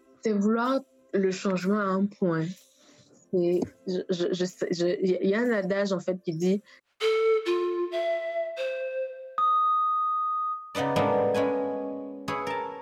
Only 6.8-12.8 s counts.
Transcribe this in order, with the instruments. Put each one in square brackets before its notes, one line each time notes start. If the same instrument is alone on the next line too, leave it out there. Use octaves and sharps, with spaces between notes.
[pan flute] A4
F4
E5
C5
[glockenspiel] D#6
[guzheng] C#3 B3 D#4 B4 D5
A2 G3 G#3 A#3 B3 D4
G#3 C#4 B4 G#5
E4 G#4 B4 C#5
A#4 A5